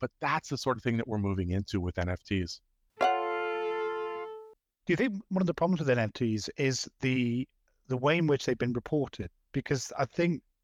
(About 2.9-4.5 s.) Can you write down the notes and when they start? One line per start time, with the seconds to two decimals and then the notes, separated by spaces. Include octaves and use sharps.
3.01 F4 A4 C#5 F5 F#5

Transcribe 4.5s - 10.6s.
Do you think one of the problems with NFTs is the the way in which they've been reported? Because I think